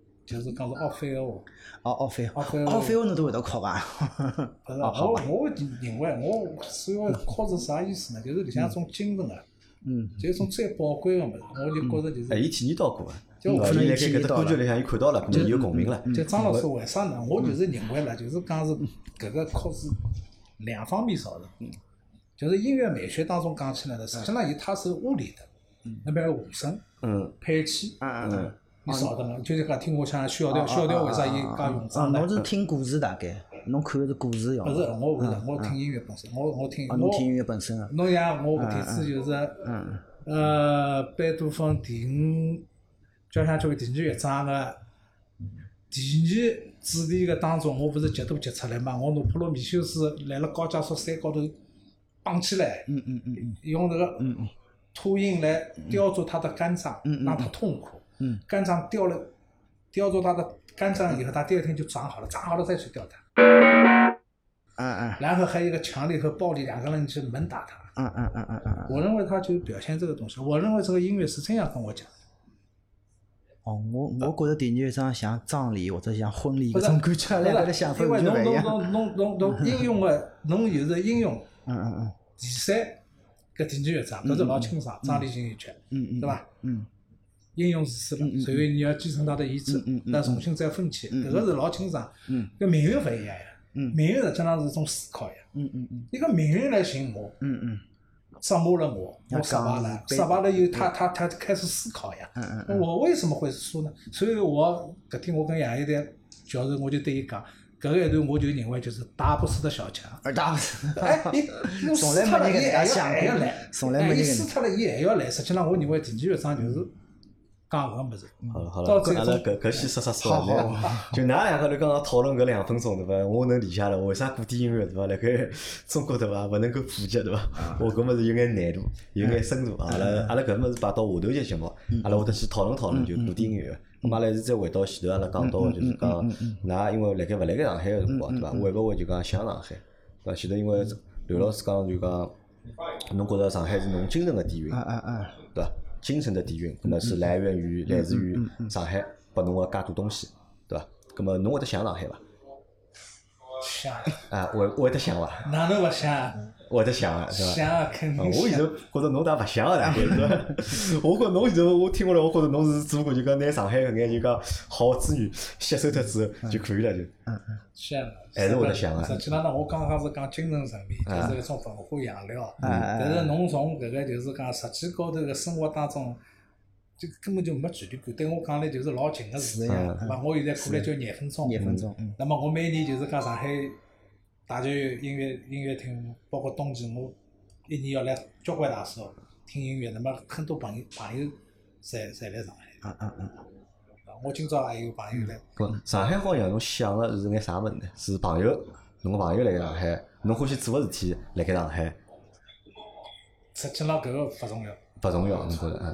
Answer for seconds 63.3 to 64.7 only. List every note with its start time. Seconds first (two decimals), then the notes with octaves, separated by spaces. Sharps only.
63.38 A#3 B4 D5
63.61 A#4 C#5
63.72 A#3
63.84 F#4 A#4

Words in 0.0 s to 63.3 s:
就是讲是奥菲欧。哦，奥菲奥菲奥菲欧侬都会得哭伐？不是，我我认为我所谓哭是啥意思呢？就是里向种精神啊。嗯，就一种最宝贵个物事，我就觉着就是。哎，伊体验到过啊，就可能辣盖搿只歌剧里向伊看到了，可能有共鸣了。就张老师为啥呢？我就是认为了，就是讲是搿个靠是两方面造成。就是音乐美学当中讲起来的，实际上伊它是物理的，那边有和声，嗯，配器，嗯嗯，你晓得吗？就是讲听我唱小调，小调为啥伊讲用章呢？侬是听故事大概，侬看的是故事样。不是，我不是，我听音乐本身，我我听，我听音乐本身啊。侬像我搿天子就是，嗯，呃，贝多芬第五交响曲第二乐章个第二主题个当中，我不是截图截出来嘛？我拿普罗米修斯来了高加索山高头。绑起来，嗯嗯嗯嗯，用那个秃鹰来叼住他的肝脏，让他痛苦。嗯，肝脏掉了，叼住他的肝脏以后，他第二天就长好了，长好了再去叼他。